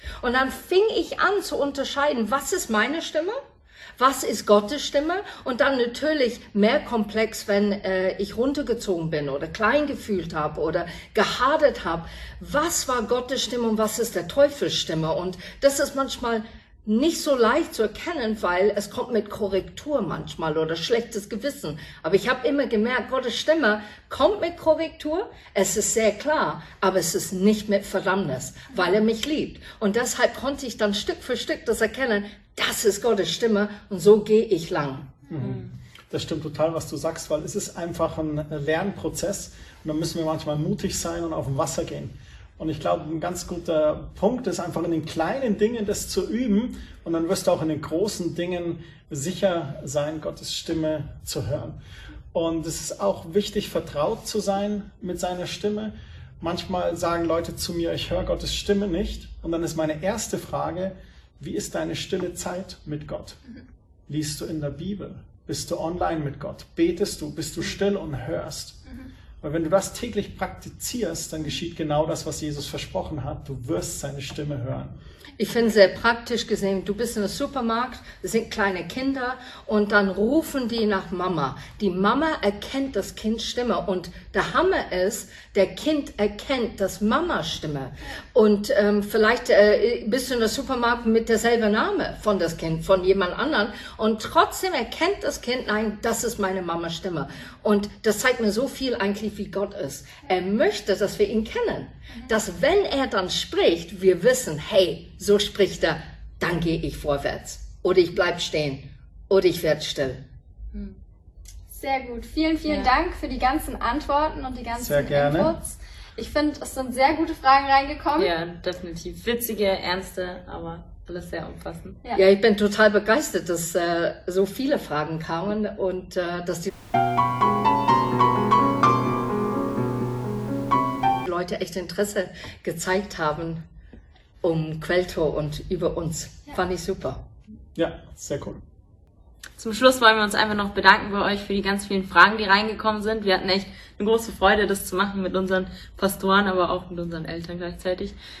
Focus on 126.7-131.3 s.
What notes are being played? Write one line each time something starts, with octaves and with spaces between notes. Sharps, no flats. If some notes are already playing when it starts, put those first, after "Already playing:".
B2 F5 G5
B2 B5 C#6
G#3 B5 C#6
C#4 A5 B5
B2 A#5 C6
B2
B5 C#6
G#3
B5 C#6
C#4
B2 C6 D6
B2
G#3
C#4
B2
B2
G#3
C#4
C3 B5 C#6
C3
G5 A5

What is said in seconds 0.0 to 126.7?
Und dann fing ich an zu unterscheiden, was ist meine Stimme? Was ist Gottes Stimme? Und dann natürlich mehr komplex, wenn äh, ich runtergezogen bin oder klein gefühlt habe oder gehadert habe. Was war Gottes Stimme und was ist der Teufels Stimme? Und das ist manchmal nicht so leicht zu erkennen, weil es kommt mit Korrektur manchmal oder schlechtes Gewissen. Aber ich habe immer gemerkt, Gottes Stimme kommt mit Korrektur. Es ist sehr klar, aber es ist nicht mit Verdammnis, weil er mich liebt. Und deshalb konnte ich dann Stück für Stück das erkennen. Das ist Gottes Stimme und so gehe ich lang. Mhm. Das stimmt total, was du sagst, weil es ist einfach ein Lernprozess und da müssen wir manchmal mutig sein und auf dem Wasser gehen. Und ich glaube, ein ganz guter Punkt ist einfach in den kleinen Dingen das zu üben und dann wirst du auch in den großen Dingen sicher sein, Gottes Stimme zu hören. Und es ist auch wichtig, vertraut zu sein mit seiner Stimme. Manchmal sagen Leute zu mir, ich höre Gottes Stimme nicht. Und dann ist meine erste Frage, wie ist deine stille Zeit mit Gott? Liest du in der Bibel? Bist du online mit Gott? Betest du? Bist du still und hörst? Weil wenn du das täglich praktizierst, dann geschieht genau das, was Jesus versprochen hat. Du wirst seine Stimme hören. Ich finde sehr praktisch gesehen, du bist in einem Supermarkt, es sind kleine Kinder und dann rufen die nach Mama. Die Mama erkennt das Kind Stimme und der Hammer ist, der Kind erkennt das Mama Stimme. Und ähm, vielleicht äh, bist du in der Supermarkt mit derselben Name von das Kind, von jemand anderen und trotzdem erkennt das Kind, nein, das ist meine Mama Stimme. Und das zeigt mir so viel eigentlich, wie Gott ist. Er möchte, dass wir ihn kennen. Dass wenn er dann spricht, wir wissen, hey, so spricht er, dann gehe ich vorwärts. Oder ich bleib stehen. Oder ich werde still. Sehr gut. Vielen, vielen Ja. Dank für die ganzen Antworten und die ganzen Sehr gerne. Inputs. Ich finde, es sind sehr gute Fragen reingekommen. Ja, definitiv. Witzige, ernste, aber alles sehr umfassend. Ja. Ja, ich bin total begeistert, dass äh, so viele Fragen kamen und äh, dass die